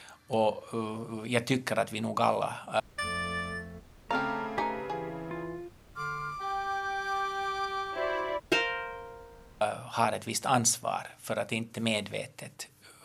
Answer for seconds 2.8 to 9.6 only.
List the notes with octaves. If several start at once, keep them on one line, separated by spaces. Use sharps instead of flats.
F2 A3 D5 A6
C#3 A3 C4 G4 A4 F5 A#5 F6
D#4 G4 B4 G#5 A#5
E3 G#4
F4
D3 C6 D6 F6
G4 G5
E4 F#4 C5 D5
A#4 C5 F5 C6